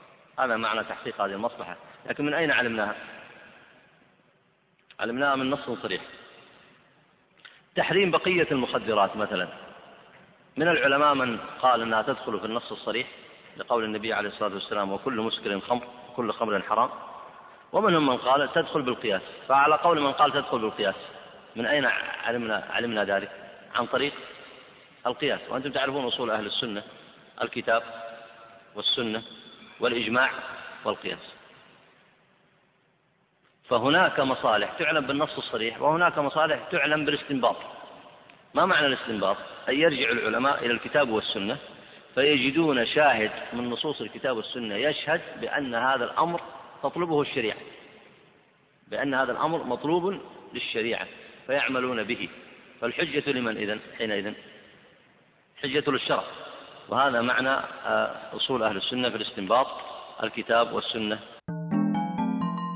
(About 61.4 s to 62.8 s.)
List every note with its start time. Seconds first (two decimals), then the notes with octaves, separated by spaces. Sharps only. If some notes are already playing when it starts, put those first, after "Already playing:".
61.48 E3
61.71 G#3 B3 D4
61.94 F#3 G#5
62.18 A3 C4 A5
62.41 F3 C6
62.58 C6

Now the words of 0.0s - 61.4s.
هذا معنى تحقيق هذه المصلحة. لكن من أين علمناها؟ علمناها من نص صريح. تحريم بقية المخدرات مثلا. من العلماء من قال أنها تدخل في النص الصريح لقول النبي عليه الصلاة والسلام وكل مسكر خمر وكل خمر حرام. ومنهم من قال تدخل بالقياس. فعلى قول من قال تدخل بالقياس. من أين علمنا علمنا ذلك؟ عن طريق القياس. وأنتم تعرفون أصول أهل السنة الكتاب والسنة. والإجماع والقياس. فهناك مصالح تعلم بالنص الصريح وهناك مصالح تعلم بالاستنباط. ما معنى الاستنباط؟ أن يرجع العلماء إلى الكتاب والسنة فيجدون شاهد من نصوص الكتاب والسنة يشهد بأن هذا الأمر تطلبه الشريعة. بأن هذا الأمر مطلوب للشريعة فيعملون به. فالحجة لمن إذن؟ حينئذ حجة للشرع. وهذا معنى آه، أصول أهل السنة في الاستنباط الكتاب والسنة